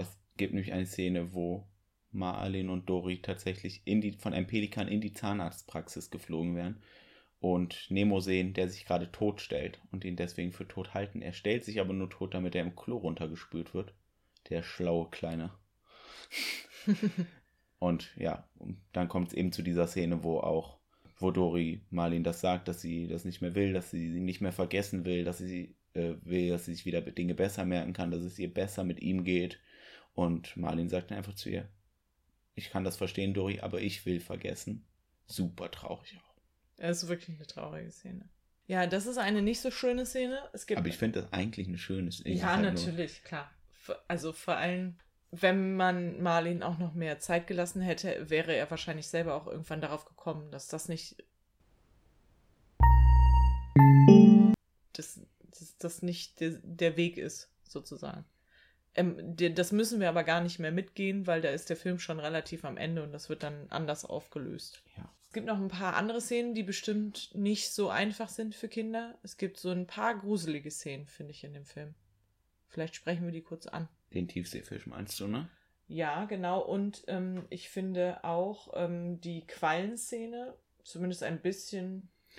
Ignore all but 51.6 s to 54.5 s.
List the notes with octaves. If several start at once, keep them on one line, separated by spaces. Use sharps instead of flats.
B1 A#5
C#3 A5
G3 A3 G4